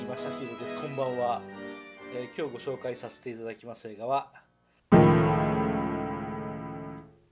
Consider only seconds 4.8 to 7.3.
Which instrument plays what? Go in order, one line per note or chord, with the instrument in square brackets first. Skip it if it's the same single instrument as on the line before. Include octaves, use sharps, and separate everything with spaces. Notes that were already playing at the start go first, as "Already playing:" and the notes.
[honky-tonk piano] C#2 A2 D#3 F3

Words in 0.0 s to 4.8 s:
弘です。こんばんは、えー今日ご紹介させていただきます映画は